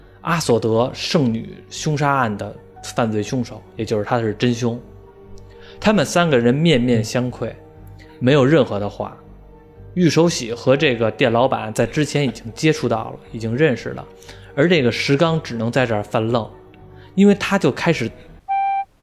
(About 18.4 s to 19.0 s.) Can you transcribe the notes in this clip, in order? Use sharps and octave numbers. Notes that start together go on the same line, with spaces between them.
G5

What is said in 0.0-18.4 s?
阿索德圣女凶杀案的犯罪凶手，也就是他是真凶。”他们三个人面面相窥，没有任何的话。玉守喜和这个店老板在之前已经接触到了，已经认识了，而这个石刚只能在这儿犯愣，因为他就开始